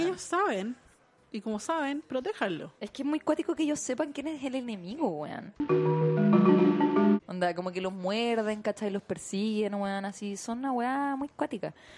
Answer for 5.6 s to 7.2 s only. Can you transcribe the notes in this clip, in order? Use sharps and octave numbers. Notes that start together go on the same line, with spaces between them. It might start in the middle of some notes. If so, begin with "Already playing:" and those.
Already playing: D4
D#3 F#4
D#3
D#3
G#3
F#3 F4
D4 F#4
F4
D4
D4
G#3 G4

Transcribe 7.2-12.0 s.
Onda, como que los muerden, ¿cachai? Los persiguen, weón, así. Son una weá muy cuática.